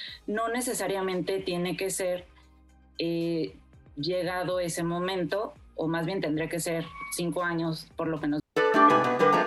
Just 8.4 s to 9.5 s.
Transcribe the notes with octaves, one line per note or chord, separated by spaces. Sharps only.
A4 B4 D5
A3 D4 G4
G#2 C3 B4 G#5
B2 B4
D3 G3 A#4 B4
F3 G#3 A3 C4 A#5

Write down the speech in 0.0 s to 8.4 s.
no necesariamente tiene que ser eh, llegado ese momento o más bien tendría que ser cinco años, por lo que nos